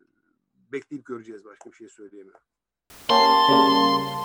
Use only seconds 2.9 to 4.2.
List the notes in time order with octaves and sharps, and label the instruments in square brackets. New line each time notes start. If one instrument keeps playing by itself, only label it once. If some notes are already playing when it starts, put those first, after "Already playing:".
[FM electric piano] A#3 C#4 G4 [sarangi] A5 [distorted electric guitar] C6
[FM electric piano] C#3 G3 A#3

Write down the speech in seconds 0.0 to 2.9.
bekleyip göreceğiz. Başka bir şey söyleyemiyorum.